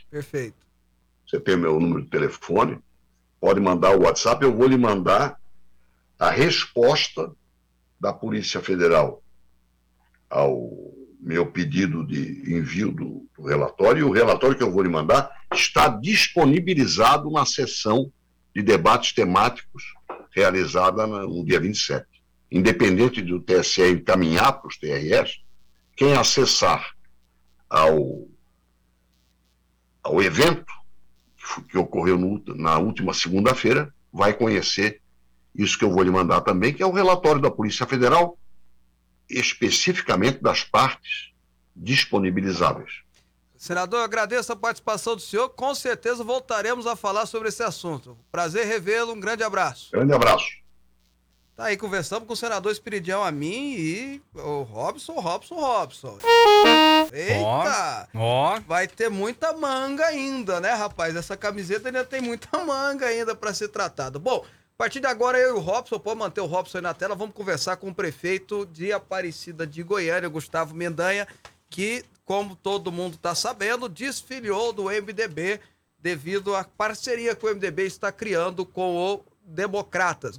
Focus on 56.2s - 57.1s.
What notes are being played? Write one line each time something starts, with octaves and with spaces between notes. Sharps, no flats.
A#4
G#4
A#3 D#4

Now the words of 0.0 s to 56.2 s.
Perfeito. Você tem meu número de telefone, pode mandar o WhatsApp, eu vou lhe mandar a resposta da Polícia Federal ao meu pedido de envio do, do, relatório, e o relatório que eu vou lhe mandar está disponibilizado na sessão de debates temáticos realizada no dia 27. Independente do TSE encaminhar para os TRS, quem acessar ao, ao evento que, ocorreu no, na última segunda-feira vai conhecer isso que eu vou lhe mandar também, que é o relatório da Polícia Federal especificamente das partes disponibilizáveis. Senador, agradeço a participação do senhor. Com certeza voltaremos a falar sobre esse assunto. Prazer revê-lo. Um grande abraço. Grande abraço. Tá aí, conversamos com o senador Espiridião a mim e o Robson, Robson, Robson.